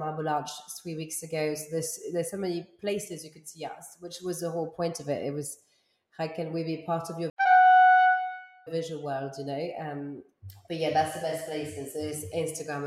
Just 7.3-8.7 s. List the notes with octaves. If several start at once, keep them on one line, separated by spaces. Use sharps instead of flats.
G5
F#5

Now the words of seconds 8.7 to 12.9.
visual world, you know? Um, but yeah, that's the best places. Is Instagram